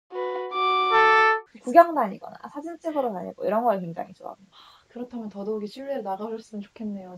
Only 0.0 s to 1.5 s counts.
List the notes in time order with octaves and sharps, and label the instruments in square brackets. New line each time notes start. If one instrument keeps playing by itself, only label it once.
[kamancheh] F#4 B4
F#4 D6
[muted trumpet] A4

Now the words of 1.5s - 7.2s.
구경 다니거나 사진 찍으러 다니고 이런 걸 굉장히 좋아합니다. 그렇다면 더더욱이 실내에 나가셨으면 좋겠네요.